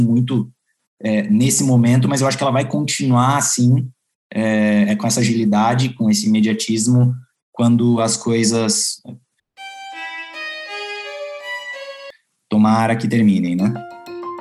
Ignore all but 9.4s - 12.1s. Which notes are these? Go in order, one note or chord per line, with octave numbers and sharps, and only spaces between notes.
G5
E4
D#5
G#4
D5
B5
C#5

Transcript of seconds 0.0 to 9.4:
muito é, nesse momento, mas eu acho que ela vai continuar assim, é, é, com essa agilidade, com esse imediatismo, quando as coisas